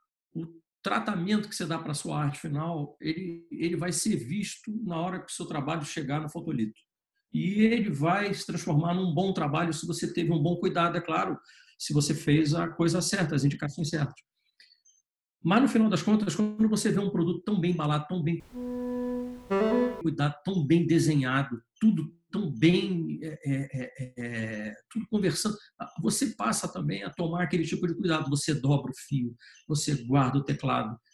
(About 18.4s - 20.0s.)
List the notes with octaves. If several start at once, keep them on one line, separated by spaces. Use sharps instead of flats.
B3
G3
A3
B3